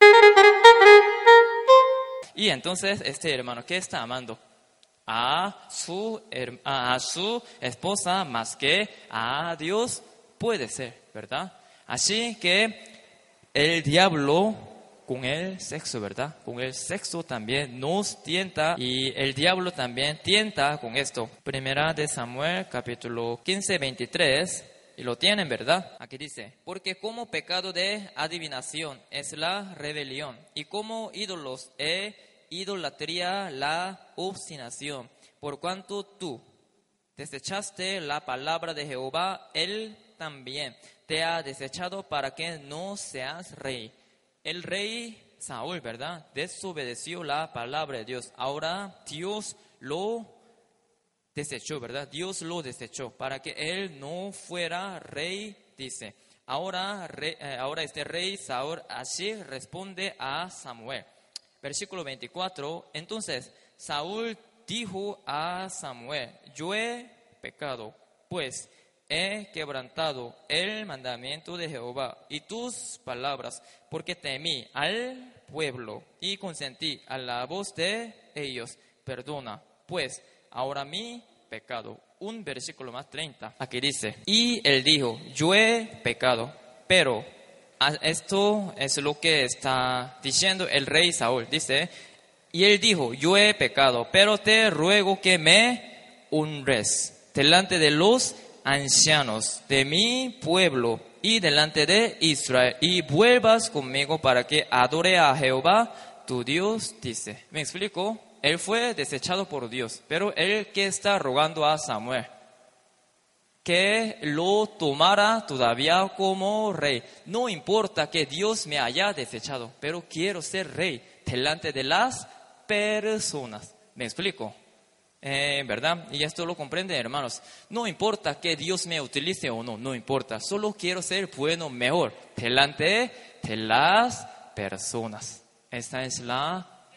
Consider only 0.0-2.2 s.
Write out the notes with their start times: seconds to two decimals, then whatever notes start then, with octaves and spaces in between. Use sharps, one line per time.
0.02 G#4
0.13 A#4
0.22 G#4
0.37 G4
0.43 G#4
0.64 A#4
0.81 G4
0.85 G#4
1.26 A#4
1.69 C5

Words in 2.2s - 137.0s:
Y entonces este hermano, ¿qué está amando? A su, a su esposa más que a Dios, puede ser, ¿verdad? Así que el diablo con el sexo, ¿verdad? Con el sexo también nos tienta y el diablo también tienta con esto. Primera de Samuel, capítulo 15, 23. Y lo tienen, ¿verdad? Aquí dice, porque como pecado de adivinación es la rebelión y como ídolos es idolatría la obstinación. Por cuanto tú desechaste la palabra de Jehová, él también te ha desechado para que no seas rey. El rey Saúl, ¿verdad? Desobedeció la palabra de Dios. Ahora Dios lo desechó, ¿verdad? Dios lo desechó para que él no fuera rey, dice. Ahora, eh, ahora este rey Saúl así responde a Samuel. Versículo 24. Entonces Saúl dijo a Samuel, yo he pecado, pues he quebrantado el mandamiento de Jehová y tus palabras, porque temí al pueblo y consentí a la voz de ellos. Perdona, pues, ahora mi pecado. Un versículo más 30. Aquí dice, y él dijo, yo he pecado, pero esto es lo que está diciendo el rey Saúl. Dice, y él dijo, yo he pecado, pero te ruego que me honres delante de los ancianos de mi pueblo y delante de Israel y vuelvas conmigo para que adore a Jehová tu Dios, dice. ¿Me explico? Él fue desechado por Dios, pero él que está rogando a Samuel que lo tomara todavía como rey. No importa que Dios me haya desechado, pero quiero ser rey delante de las personas. ¿Me explico? Eh, ¿Verdad? Y esto lo comprenden, hermanos. No importa que Dios me utilice o no, no importa. Solo quiero ser bueno, mejor, delante de las personas. Esta es la